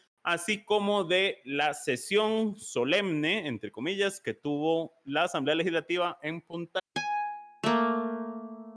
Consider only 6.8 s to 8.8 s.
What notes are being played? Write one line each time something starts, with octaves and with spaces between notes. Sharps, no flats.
G#5
A3 A#3